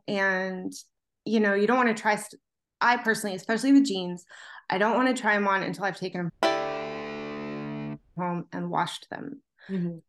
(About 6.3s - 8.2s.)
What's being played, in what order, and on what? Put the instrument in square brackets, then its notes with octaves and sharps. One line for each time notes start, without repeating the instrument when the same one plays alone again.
[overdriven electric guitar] D3 A3 [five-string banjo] E4 G4 D5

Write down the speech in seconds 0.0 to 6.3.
and you know, you don't want to try. St- I personally, especially with jeans, I don't want to try them on until I've taken them